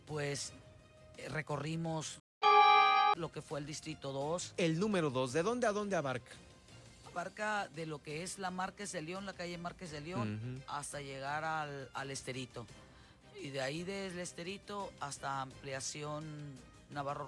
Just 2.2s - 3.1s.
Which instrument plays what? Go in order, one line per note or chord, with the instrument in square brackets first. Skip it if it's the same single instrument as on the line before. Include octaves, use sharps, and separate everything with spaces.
[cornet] G#4 [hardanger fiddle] G5 [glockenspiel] G#5 D6 G7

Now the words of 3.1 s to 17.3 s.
lo que fue el Distrito 2. El número 2, ¿de dónde a dónde abarca? Abarca de lo que es la Márquez de León, la calle Márquez de León, hasta llegar al, al, Esterito. Y de ahí del Esterito hasta ampliación Navarro